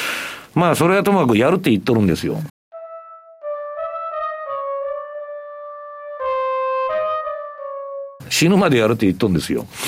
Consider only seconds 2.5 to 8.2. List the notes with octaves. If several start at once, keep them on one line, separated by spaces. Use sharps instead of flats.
E5
D5
E5
D#5
C#5
D5
D5
C5
D#5
D5
C#5